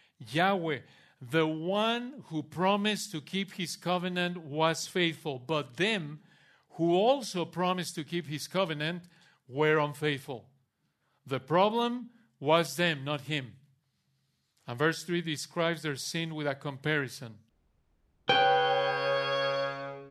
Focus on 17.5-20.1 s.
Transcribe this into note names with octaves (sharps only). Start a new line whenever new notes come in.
C#3 B4 C#5 G5 F#6